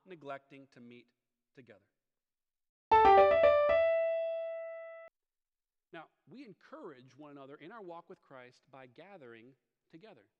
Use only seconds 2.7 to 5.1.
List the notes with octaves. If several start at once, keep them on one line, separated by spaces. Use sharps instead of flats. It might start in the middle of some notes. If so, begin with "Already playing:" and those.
A4 A5
G4 G5
D5
E5
D5
E5